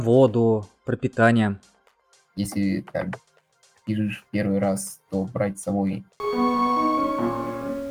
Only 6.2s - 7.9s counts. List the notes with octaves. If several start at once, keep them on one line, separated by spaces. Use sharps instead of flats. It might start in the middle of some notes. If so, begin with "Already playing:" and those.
Already playing: G#4 C#6
B3
B3
D#4
C#4
A#2
C#4
C#4